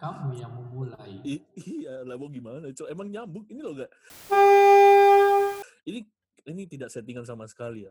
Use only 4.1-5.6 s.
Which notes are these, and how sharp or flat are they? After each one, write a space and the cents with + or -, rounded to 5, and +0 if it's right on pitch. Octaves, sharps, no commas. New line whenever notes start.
G4 +35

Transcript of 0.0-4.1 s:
kamu yang memulai I- iya lah mau gimana cok. Emang nyambung ini loh gak.